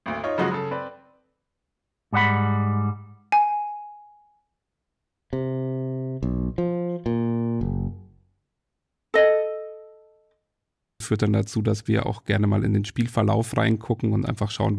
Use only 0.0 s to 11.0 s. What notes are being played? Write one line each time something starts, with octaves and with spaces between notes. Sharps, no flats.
G#1 D2
D#4 F4 C#5
C#3 F3 F#3 G#3 F#4
C#3 A4
C4 B4 D5
G#2 G3 F#5 B5
G#5
C3
B1
F3
A#2
F#1
A4 D#5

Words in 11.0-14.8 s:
führt dann dazu, dass wir auch gerne mal in den Spielverlauf reingucken und einfach schauen,